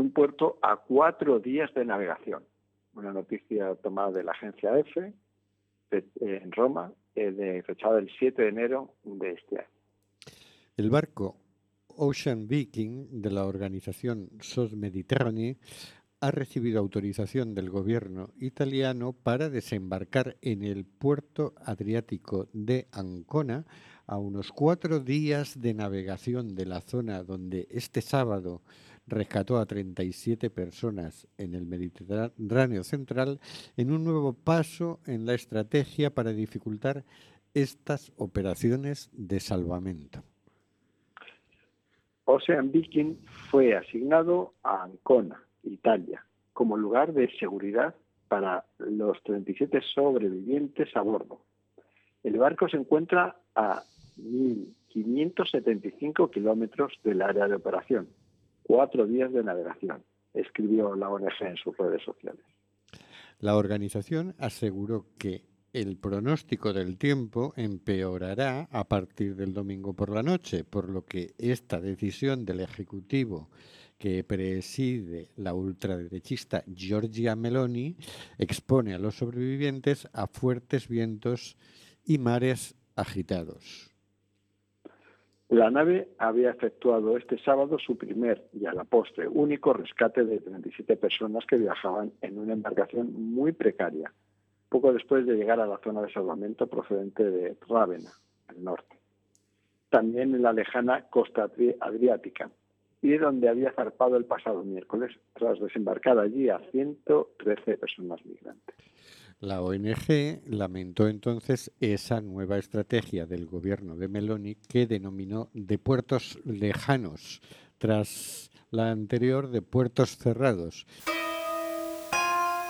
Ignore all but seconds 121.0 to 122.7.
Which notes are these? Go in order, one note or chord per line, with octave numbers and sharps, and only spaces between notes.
E4 D#5
F4 G#5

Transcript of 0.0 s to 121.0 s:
un puerto a cuatro días de navegación. Una noticia tomada de la agencia EFE de- en Roma, eh, de, fechada el 7 de enero de este año. El barco Ocean Viking de la organización SOS Mediterranee ha recibido autorización del gobierno italiano para desembarcar en el puerto adriático de Ancona a unos cuatro días de navegación de la zona donde este sábado rescató a 37 personas en el Mediterráneo central en un nuevo paso en la estrategia para dificultar estas operaciones de salvamento. Ocean Viking fue asignado a Ancona, Italia, como lugar de seguridad para los 37 sobrevivientes a bordo. El barco se encuentra a 1.575 kilómetros del área de operación, cuatro días de navegación, escribió la ONG en sus redes sociales. La organización aseguró que el pronóstico del tiempo empeorará a partir del domingo por la noche, por lo que esta decisión del Ejecutivo que preside la ultraderechista Giorgia Meloni expone a los sobrevivientes a fuertes vientos y mares agitados. La nave había efectuado este sábado su primer y a la postre único rescate de 37 personas que viajaban en una embarcación muy precaria, poco después de llegar a la zona de salvamento procedente de Rávena, al norte. También en la lejana costa adri- adriática, y de donde había zarpado el pasado miércoles, tras desembarcar allí a 113 personas migrantes. La ONG lamentó entonces esa nueva estrategia del gobierno de Meloni que denominó de puertos lejanos, tras la anterior de puertos cerrados,